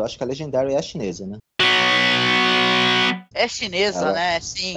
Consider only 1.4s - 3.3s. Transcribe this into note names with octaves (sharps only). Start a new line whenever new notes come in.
F#3 B3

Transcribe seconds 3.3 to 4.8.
É chinesa, Ela- né? Sim.